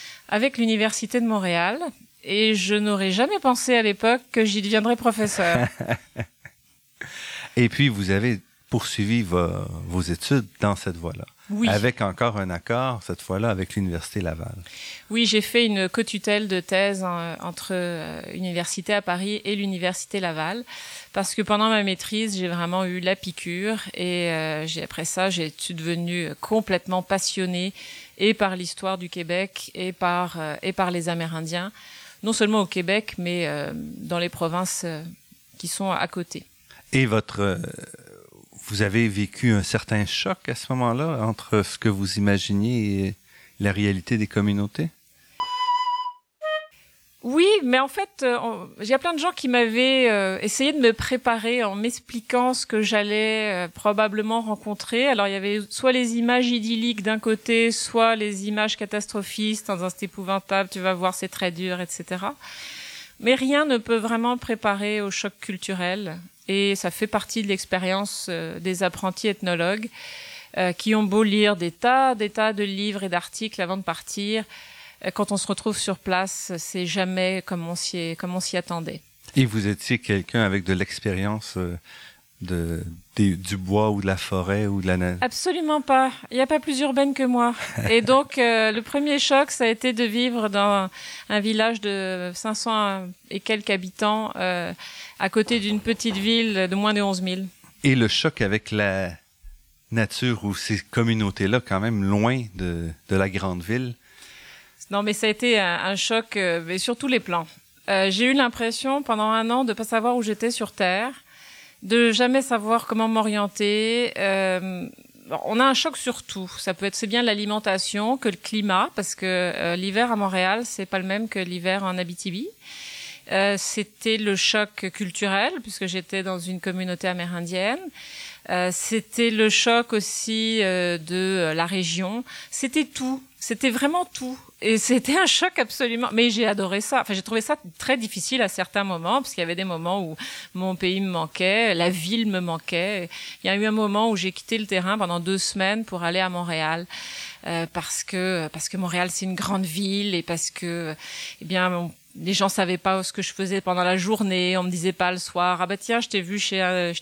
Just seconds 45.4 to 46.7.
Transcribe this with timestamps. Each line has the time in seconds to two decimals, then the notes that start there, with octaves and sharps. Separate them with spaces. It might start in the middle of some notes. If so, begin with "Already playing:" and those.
Already playing: B5
46.42 D#5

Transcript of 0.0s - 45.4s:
avec l'Université de Montréal. Et je n'aurais jamais pensé à l'époque que j'y deviendrais professeur. et puis, vous avez poursuivi vos, études dans cette voie-là. Oui. Avec encore un accord, cette fois-là, avec l'Université Laval. Oui, j'ai fait une co-tutelle de thèse entre euh, l'Université à Paris et l'Université Laval, parce que pendant ma maîtrise, j'ai vraiment eu la piqûre, et euh, après ça, j'ai suis devenue complètement passionnée et par l'histoire du Québec et par, euh, et par les Amérindiens, non seulement au Québec, mais euh, dans les provinces qui sont à côté. Et votre vous avez vécu un certain choc à ce moment-là entre ce que vous imaginiez et la réalité des communautés?